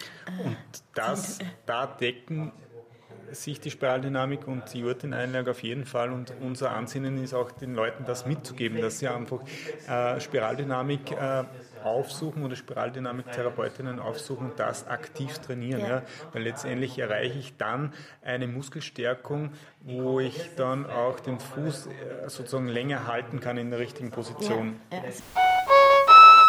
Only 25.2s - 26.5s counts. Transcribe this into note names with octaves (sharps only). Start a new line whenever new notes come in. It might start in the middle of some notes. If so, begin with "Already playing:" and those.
F#5
C#5
E6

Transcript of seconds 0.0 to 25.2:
Äh, und das, da decken sich die Spiraldynamik und die Jurtin-Einlage auf jeden Fall und unser Ansinnen ist auch den Leuten das mitzugeben, dass sie einfach äh, Spiraldynamik äh, aufsuchen oder Spiraldynamik-Therapeutinnen aufsuchen und das aktiv trainieren. Ja. ja. Weil letztendlich erreiche ich dann eine Muskelstärkung, wo ich dann auch den Fuß äh, sozusagen länger halten kann in der richtigen Position. Ja, ja. Es